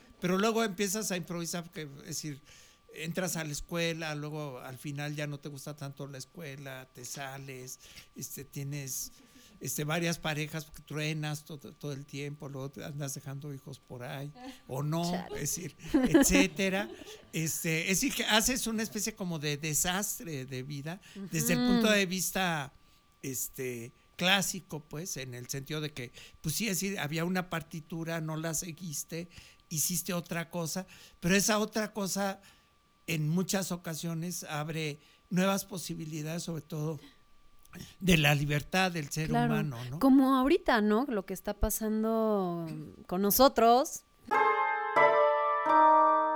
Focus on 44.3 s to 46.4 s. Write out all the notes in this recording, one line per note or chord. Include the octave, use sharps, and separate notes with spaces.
G#4 A4 C5
A4 D5 E5 B5
D#4 D6